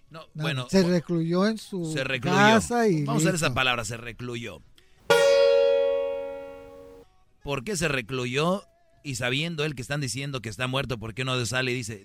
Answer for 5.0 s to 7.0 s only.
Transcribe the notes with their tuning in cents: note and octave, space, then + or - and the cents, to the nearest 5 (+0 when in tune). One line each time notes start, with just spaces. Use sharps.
C#4 +0 A#4 +5